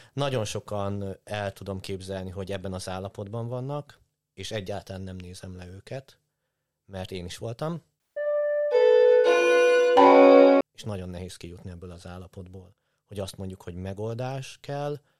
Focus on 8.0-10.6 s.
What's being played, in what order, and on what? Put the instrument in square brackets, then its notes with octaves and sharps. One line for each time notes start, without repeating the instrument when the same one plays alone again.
[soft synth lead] D5
[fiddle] A4 [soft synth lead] B4
[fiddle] F4 F#6 [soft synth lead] B4
[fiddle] G#3 F#4 [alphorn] C#4 [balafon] G5 A5 B5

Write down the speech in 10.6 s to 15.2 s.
és nagyon nehéz kijutni ebből az állapotból, hogy azt mondjuk, hogy megoldás kell,